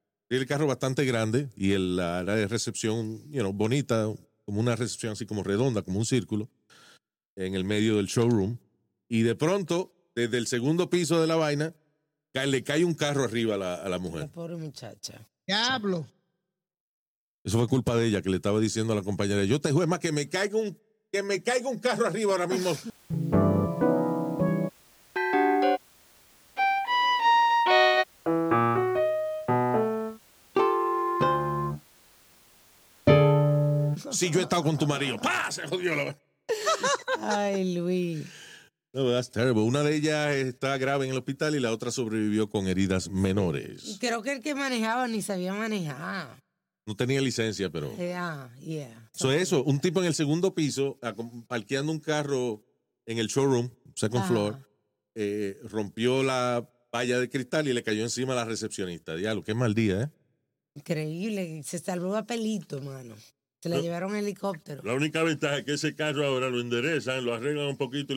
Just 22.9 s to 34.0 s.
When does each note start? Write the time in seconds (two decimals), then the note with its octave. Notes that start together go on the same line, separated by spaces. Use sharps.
23.10 C#3 E3
23.32 G2 E3 F3 A3 E4 D5
23.81 B3 C#4 D#4 E4 B4
24.40 E3 G3 C#5
25.16 F#4 A5 G6 B6
25.33 D4 G4 F#5
25.62 C5 C#5 F#5
26.57 G5
26.87 B5
27.21 A#5
27.66 F#4 D#5
28.26 E3
28.51 A#2
28.75 F#4
28.95 D#5
29.48 B2
29.74 A3
30.56 F4 G4 A4
31.21 D2 C5
33.07 D3 G#4 A4 D5